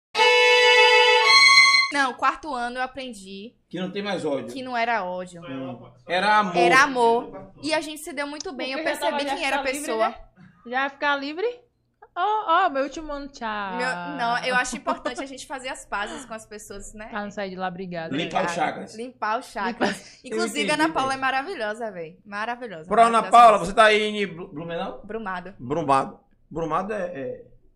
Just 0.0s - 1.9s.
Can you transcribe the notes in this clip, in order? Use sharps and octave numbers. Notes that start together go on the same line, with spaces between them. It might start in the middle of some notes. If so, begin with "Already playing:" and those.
A4 B4
C#6 C7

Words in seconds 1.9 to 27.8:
Não, quarto ano eu aprendi Que não tem mais ódio. que não era ódio. Era amor. Era amor. E a gente se deu muito bem. Eu Porque tava- percebi quem era a ficar livre, pessoa. né? Já ia ficar livre? Ó, ó, meu último ano, tchau. Meu- não, eu acho importante a gente fazer as pazes com as pessoas, né? Pra não sair de lá brigado. Limpar os chakras. Limpar os chakras. Inclusive, entendi, a Ana Paula é maravilhosa, velho. Maravilhosa. Pro, Ana. Paula, você tá aí em Blu- Blumenau? Brumado. Brumado. Brumado é... é...